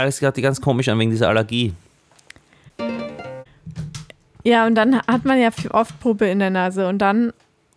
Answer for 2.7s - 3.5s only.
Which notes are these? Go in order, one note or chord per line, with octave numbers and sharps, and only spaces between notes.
A#3 D5
C5
D2
D5
D2
F5
C3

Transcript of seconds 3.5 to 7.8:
Ja, und dann hat man ja oft Puppe in der Nase. Und dann